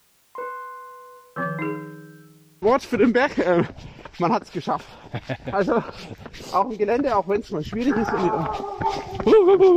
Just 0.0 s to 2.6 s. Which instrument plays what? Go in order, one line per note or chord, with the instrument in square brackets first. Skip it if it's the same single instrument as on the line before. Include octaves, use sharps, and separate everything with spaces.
[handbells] B4 C6
[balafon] D#3 F3 C4 [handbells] E6 G6
[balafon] D#4 G#4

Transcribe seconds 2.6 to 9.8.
Wort für den Berg? Äh, man hat es geschafft. Also auch im Gelände, auch wenn es mal schwierig ist,